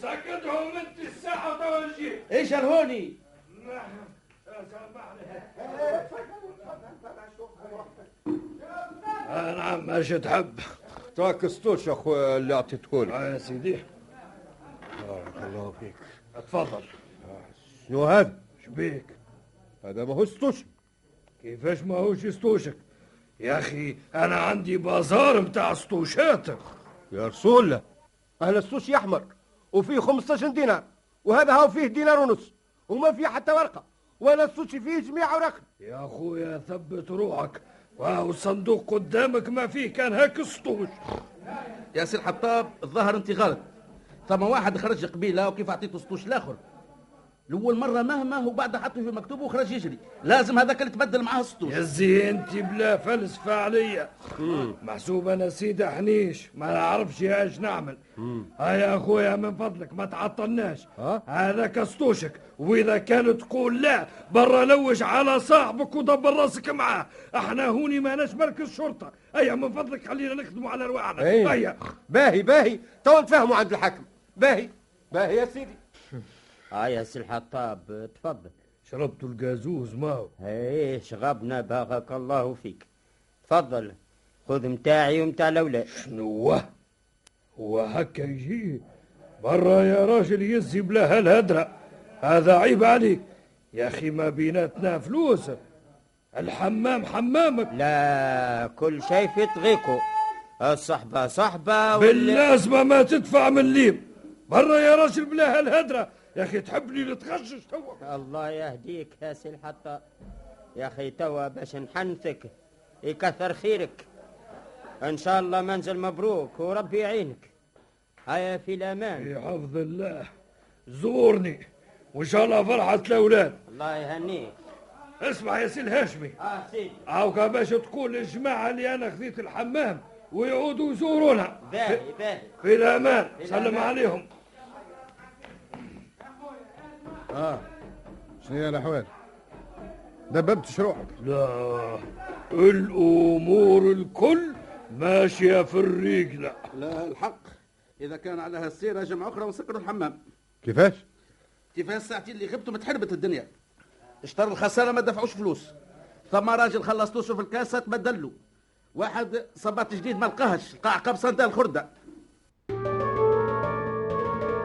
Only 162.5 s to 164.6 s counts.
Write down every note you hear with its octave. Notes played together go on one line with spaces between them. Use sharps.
A#2 G4
D5
A3
C#5
A#2 A4
A#4
A3
C#5
E3 D5
A3
E3 C#5
A#4
C#5
A3
D5
A#4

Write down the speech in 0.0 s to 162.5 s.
سكتهم انت الساعة وتوجيه. إيش الهوني؟ آه نعم ماشي تحب. هاك سطوش اخويا اللي اعطيتهولي آه يا سيدي. بارك الله فيك. تفضل شنو هذا؟ شبيك هذا ما هو سطوشي كيفاش ما هوش سطوشك يا أخي أنا عندي بازار متاع سطوشات يا رسول الله. هذا سطوشي احمر وفيه 15 دينار وهذا هو فيه دينار ونص وما فيه حتى ورقة وأنا السوشي فيه جميع اوراق يا أخويا ثبت روحك. وهو الصندوق قدامك ما فيه كان هيك سطوش يا سي الحطاب الظاهر انت غلط ثم واحد خرج قبيلة وكيف أعطيته سطوش الآخر؟ الأول مرة مهما وبعد حطه في مكتوبه وخرج يجري. لازم هذاك اللي تبدل معاه سطوش يا زي انت بلا فلسفة عليا محسوب أنا سيدة حنيش ما نعرفش إيش نعمل. هيا يا أخويا من فضلك ما تعطلناش. ها؟ هذا سطوشك وإذا كان تقول لا برا لوش على صاحبك ودبر راسك معاه. أحنا هوني ماناش مركز شرطة. هيا من فضلك خلينا نخدموا على رواحنا إيه. هيا. باهي باهي. تو نتفاهموا عند الحكم. باهي. باهي يا سيدي. آه يا سي الحطاب تفضل. شربتوا الجازوز ماهو إيه شغبنا بارك الله فيك. تفضل. خذ متاعي ومتاع الاولاد شنو هو؟ هو هكا يجي؟ برا يا راجل يزي بلا هالهدرة هذا عيب عليك. يا أخي ما بيناتنا فلوس. الحمام حمامك. لا كل شيء في طريقه. الصحبة صحبة وال- باللازمة ما تدفع من ليم. برا يا راجل بلا هالهدرة يا أخي تحبني نتغشش توا؟ الله يهديك يا سي الحطاب يا أخي توا باش نحنثك يكثر خيرك. إن شاء الله منزل مبروك وربي يعينك. هيا في الأمان. في حفظ الله. زورني وإن شاء الله فرحة الأولاد. الله يهنيك. اسمع يا سي الهاشمي آه سيدي عاوكا باش تقول للجماعة اللي أنا خذيت الحمام ويعودوا يزورونا باهي باهي. في الأمان. في سلم. عليهم. آه. شنو هي الأحوال؟ دببت روحك؟ لا الأمور الكل ماشية في الرجلة لا. الحق. إذا كان على هالسيره جمعه أخرى ونسكروا الحمام. كيفاش؟ كيف الساعتين اللي غبتوا متحربت الدنيا. اشترى الخسارة ما دفعوش فلوس. ثم راجل خلص توشه في الكاسه تبدل له واحد صبات جديد ما لقاهش لقى عقب صندال الخرده